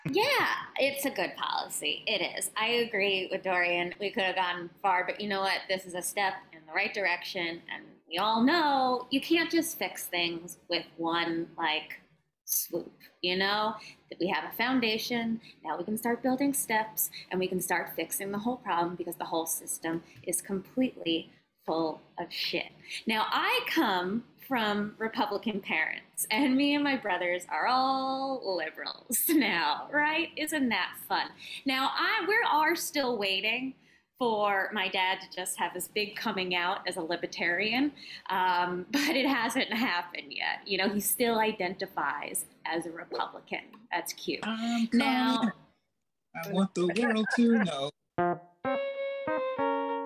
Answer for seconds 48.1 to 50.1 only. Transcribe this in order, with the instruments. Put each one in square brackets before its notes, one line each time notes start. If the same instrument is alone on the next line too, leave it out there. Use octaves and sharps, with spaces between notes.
[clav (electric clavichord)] F3
[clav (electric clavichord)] C4 [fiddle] C#5
[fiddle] C#5
[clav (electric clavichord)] D#4 [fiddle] C5
[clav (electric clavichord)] C#4 [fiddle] A#4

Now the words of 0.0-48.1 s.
yeah, it's a good policy. It is. I agree with Dorian. We could have gone far, but you know what? This is a step in the right direction. And we all know you can't just fix things with one, like, swoop. You know, that we have a foundation. Now we can start building steps and we can start fixing the whole problem because the whole system is completely full of shit. Now, I come from Republican parents, and me and my brothers are all liberals now, right? Isn't that fun? Now, I we are still waiting for my dad to just have this big coming out as a libertarian, um, but it hasn't happened yet. You know, he still identifies as a Republican. That's cute. now. I want the world to know.